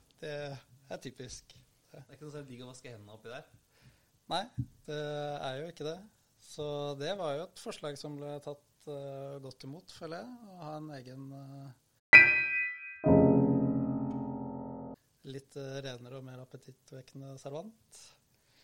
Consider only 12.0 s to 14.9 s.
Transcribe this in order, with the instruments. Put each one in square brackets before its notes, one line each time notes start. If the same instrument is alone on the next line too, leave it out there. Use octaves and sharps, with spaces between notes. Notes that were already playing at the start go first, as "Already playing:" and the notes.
[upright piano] G6 [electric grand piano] B6 D7 D#7
[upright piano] F1 C#3 D#5